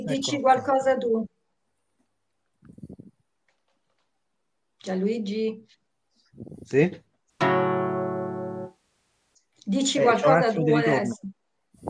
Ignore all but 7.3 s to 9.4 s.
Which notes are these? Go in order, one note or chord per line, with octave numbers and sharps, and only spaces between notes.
A2 C#3 F#3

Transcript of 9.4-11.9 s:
Dici eh, qualcosa tu adesso.